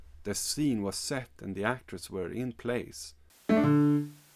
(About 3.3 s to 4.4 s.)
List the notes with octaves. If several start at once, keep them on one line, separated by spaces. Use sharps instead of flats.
A3
D4
D3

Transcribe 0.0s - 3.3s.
the scene was set and the actors were in place